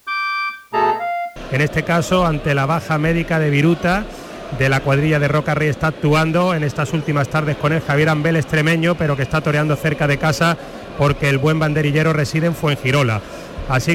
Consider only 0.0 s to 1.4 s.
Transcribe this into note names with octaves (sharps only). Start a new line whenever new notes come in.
D6 G6
B2 A3 G#4 A4 A5 A#5
F5